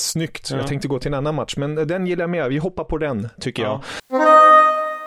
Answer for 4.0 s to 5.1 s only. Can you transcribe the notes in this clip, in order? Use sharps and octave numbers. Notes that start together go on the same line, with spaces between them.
C4
D#4
D#5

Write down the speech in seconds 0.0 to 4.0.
Snyggt. Ja. Jag tänkte gå till en annan match, men den gillar jag mer. Vi hoppar på den, tycker ja.